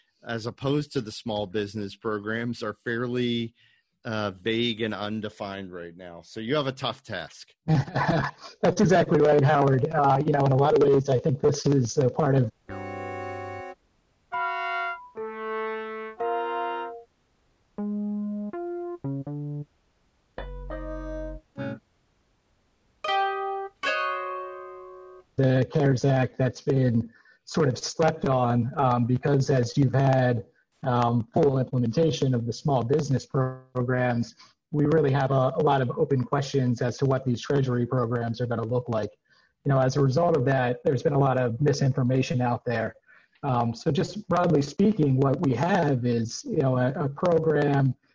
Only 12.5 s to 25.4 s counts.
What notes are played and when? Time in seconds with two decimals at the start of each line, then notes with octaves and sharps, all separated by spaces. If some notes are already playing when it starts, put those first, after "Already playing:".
12.69 G2 C4 F#4 C#5
14.34 F#4 F5 B5
15.17 A3 A4
16.20 C4 F4 A#4 F5 A#5
17.78 G#3
18.53 F4
19.04 C#3
19.27 D3
20.38 F#1 B4
20.70 D#4 C5 D5 D#5
21.58 C2 A2 C#4
23.04 G4 D#5
23.83 F#4 C5 C#5 D#5